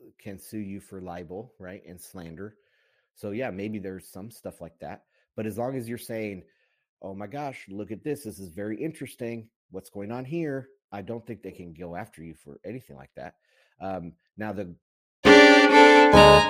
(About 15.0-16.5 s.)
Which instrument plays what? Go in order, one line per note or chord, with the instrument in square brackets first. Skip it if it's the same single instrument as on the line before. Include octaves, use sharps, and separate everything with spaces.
[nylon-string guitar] C#4 G#4 C5 [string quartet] D4 G4 D5
[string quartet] C4 D4 A4
[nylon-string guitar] D2 A4 D5 [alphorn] G#3 [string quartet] G#5 A#5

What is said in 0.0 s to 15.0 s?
can sue you for libel, right, and slander. So yeah, maybe there's some stuff like that. But as long as you're saying, oh my gosh, look at this. This is very interesting. What's going on here? I don't think they can go after you for anything like that. Um, now, the